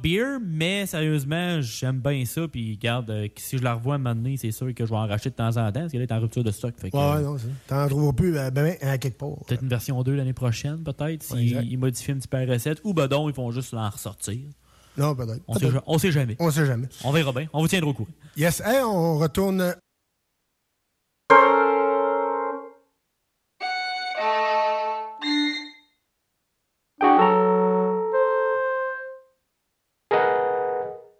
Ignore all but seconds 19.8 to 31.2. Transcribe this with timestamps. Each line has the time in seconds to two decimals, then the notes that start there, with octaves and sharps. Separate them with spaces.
21.30 C#4 A4 A#4 C5
23.60 F#5 C#7
24.18 A3 A4 D#5
25.22 D4 A#6 C7
27.01 D4 F#4 G#4 G5
27.19 F#3 A4 A#5
28.14 C5
30.11 G#4 A#4 B4 D#5 F#5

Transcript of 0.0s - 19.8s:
beer, mais sérieusement, j'aime bien ça. Puis, regarde, euh, si je la revois à un moment donné, c'est sûr que je vais en racheter de temps en temps, parce qu'elle est en rupture de stock. Fait que, Ouais, euh, non. T'en trouveras plus euh, ben, ben, à quelque part. Peut-être une version 2 l'année prochaine, peut-être, s'ils ils modifient un petit peu la recette. Ou ben donc, ils vont juste l'en ressortir. Non, peut-être. On, sait, on jamais. On sait jamais. On verra bien. On vous tiendra au courant. Yes, hey, on retourne